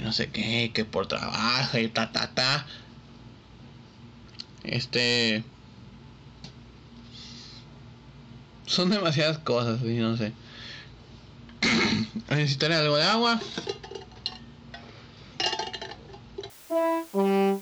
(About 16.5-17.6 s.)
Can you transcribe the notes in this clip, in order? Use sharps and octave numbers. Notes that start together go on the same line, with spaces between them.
E4
G3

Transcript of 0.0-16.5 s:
no sé qué, que por trabajo y ta ta ta. Este. Son demasiadas cosas, y no sé. Necesitaré algo de agua.